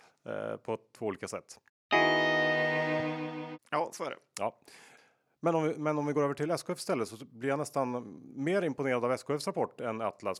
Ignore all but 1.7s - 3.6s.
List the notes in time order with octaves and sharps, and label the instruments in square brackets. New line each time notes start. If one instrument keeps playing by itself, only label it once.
[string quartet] D#3 B3 D#4 [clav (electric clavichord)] E4 F#4 G#4 [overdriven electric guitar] D#5